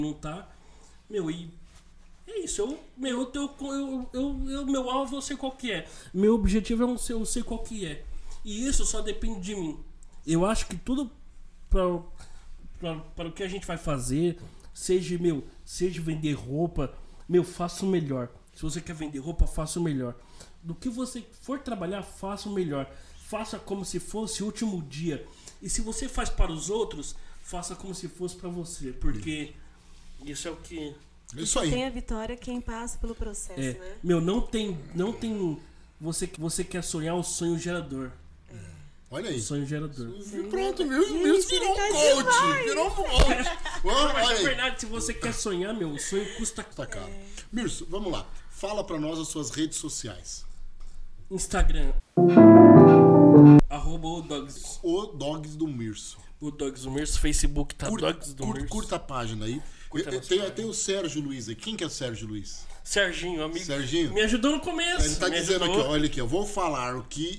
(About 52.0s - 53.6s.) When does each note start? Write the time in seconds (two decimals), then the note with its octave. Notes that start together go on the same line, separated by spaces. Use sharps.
52.17 F3 F4
52.36 A2 E4
52.55 D4 F4
52.75 E3 G4
52.95 C3
53.14 D4
53.34 D3